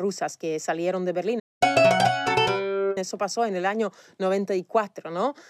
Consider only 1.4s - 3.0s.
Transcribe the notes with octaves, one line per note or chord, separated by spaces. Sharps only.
C#4 F#5
E5
F#3
F#5
G5
C#4 F#5
F#3 A4
A4
G3 B4